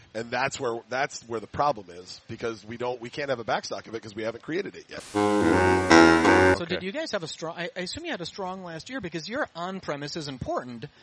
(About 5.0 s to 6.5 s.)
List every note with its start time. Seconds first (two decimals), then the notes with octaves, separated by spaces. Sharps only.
5.15 G#2
5.42 E2
5.52 F#2
5.90 E2
6.24 G#2
6.28 F#2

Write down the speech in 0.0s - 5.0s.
and that's where that's where the problem is because we don't we can't have a backstock of it because we haven't created it yet.